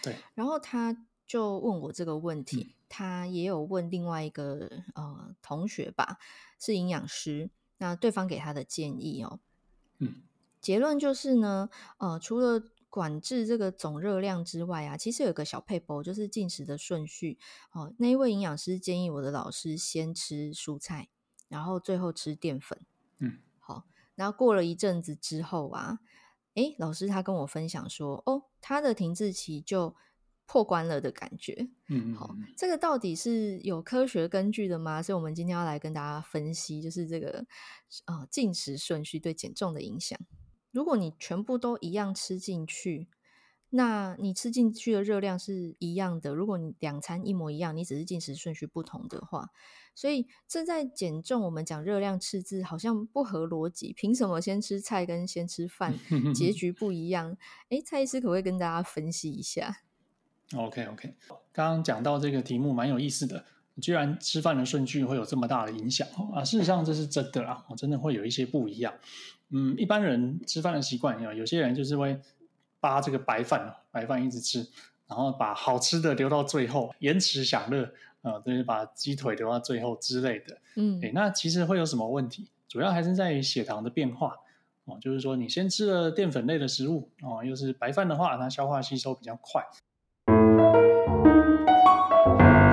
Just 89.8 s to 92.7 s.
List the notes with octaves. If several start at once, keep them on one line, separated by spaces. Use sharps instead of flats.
A2
E5
A#4
D2
D#4
F#5
C#6
E5
G#1
G1